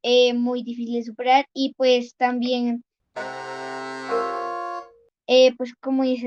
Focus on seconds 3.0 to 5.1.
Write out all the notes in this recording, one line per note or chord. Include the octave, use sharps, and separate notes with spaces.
A2 C3 C5 D#5 F#5 A#5
F4 A#4 C5 C#5 F#5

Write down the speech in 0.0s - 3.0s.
eh, muy difícil de superar y pues también,